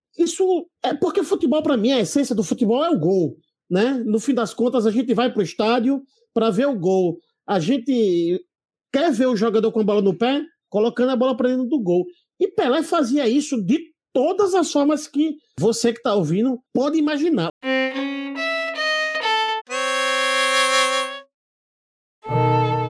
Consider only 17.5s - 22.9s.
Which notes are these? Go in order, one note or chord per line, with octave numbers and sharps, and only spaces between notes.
C4
C#4
E5
D#5
A4
C4 C#5
B2 D#3 A4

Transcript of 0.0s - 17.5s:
Isso é porque futebol, para mim, a essência do futebol é o gol. Né? No fim das contas, a gente vai para o estádio para ver o gol. A gente quer ver o jogador com a bola no pé, colocando a bola para dentro do gol. E Pelé fazia isso de todas as formas que você que está ouvindo pode imaginar.